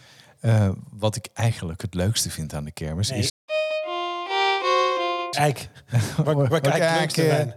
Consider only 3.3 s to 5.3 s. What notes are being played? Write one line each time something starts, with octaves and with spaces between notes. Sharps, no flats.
D#5
F4
G4 A#4
F#4 C5
F4